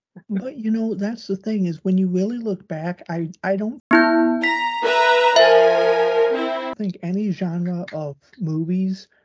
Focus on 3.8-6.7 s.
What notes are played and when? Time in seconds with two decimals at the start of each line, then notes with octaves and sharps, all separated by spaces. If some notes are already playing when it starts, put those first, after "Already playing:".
3.91 B3 E4 G6
4.44 A#5 B6
4.84 B4 E5 A#5
5.36 F3 A#4 E5 G#5
6.33 C4 E4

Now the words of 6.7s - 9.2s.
think any genre of movies